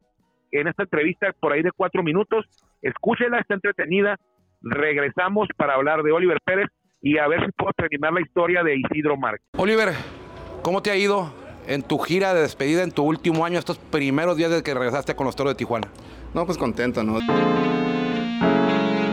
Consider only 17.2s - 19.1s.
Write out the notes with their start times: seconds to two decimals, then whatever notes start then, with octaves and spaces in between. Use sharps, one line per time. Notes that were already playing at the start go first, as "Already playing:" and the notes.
Already playing: A#3
17.28 D3 F3 G#3 C4
17.57 B3
18.13 A#3
18.41 C#3 F#3 A3 C#4 E4
18.69 G#3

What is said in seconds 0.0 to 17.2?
en esta entrevista por ahí de cuatro minutos. Escúchela, está entretenida. Regresamos para hablar de Oliver Pérez y a ver si puedo terminar la historia de Isidro Márquez. Oliver, ¿cómo te ha ido en tu gira de despedida en tu último año, estos primeros días desde que regresaste con los toros de Tijuana? No, pues contento, ¿no?